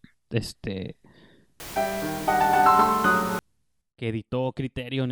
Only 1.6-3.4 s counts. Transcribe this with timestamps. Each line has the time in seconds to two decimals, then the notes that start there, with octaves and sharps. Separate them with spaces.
1.76 G3 E5 G5
2.02 D#3
2.27 G3 D#5 F#5
2.40 F#5 A5
2.53 G3 F#5 A5
2.66 C6 E6
2.78 A3 C6 E6
3.04 F#3 D#6 F#6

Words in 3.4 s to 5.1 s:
que editó Criterion